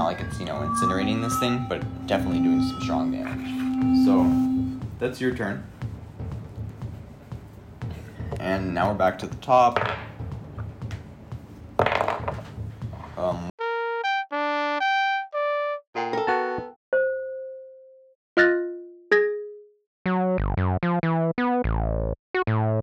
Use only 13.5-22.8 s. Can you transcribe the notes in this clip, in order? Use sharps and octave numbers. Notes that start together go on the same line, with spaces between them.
A#4
G5
D4
G5
D5
A#2 A4 F#5 G5
A4 A#4 G5
B3 F#4 A5
C5
F4 D#5 F6 F#6 A6 A#6
G#4 G#6 A#6
F#3
G1
F#2
F3
E3
B3
A1
F#4
A2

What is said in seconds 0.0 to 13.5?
like it's you know incinerating this thing, but definitely doing some strong damage. So that's your turn. And now we're back to the top. Um,